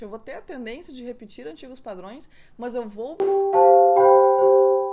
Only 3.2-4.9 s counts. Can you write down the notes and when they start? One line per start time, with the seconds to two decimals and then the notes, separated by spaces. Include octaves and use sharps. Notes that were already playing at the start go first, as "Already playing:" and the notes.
Already playing: G4 G5
3.53 G4 C5 F5 A5
3.96 G4 C5 G5 B5
4.38 G4 C5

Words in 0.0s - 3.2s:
Eu vou ter a tendência de repetir antigos padrões, mas eu vou